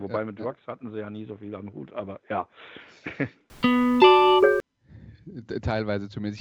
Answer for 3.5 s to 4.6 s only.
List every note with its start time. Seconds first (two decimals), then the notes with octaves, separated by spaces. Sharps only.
3.64 B3
4.02 F#4 D5 A5
4.43 G#4 C#5